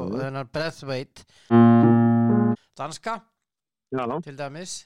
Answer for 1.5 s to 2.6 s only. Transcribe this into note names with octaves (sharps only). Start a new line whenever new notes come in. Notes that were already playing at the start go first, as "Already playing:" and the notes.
Already playing: A#2
A#2
G#3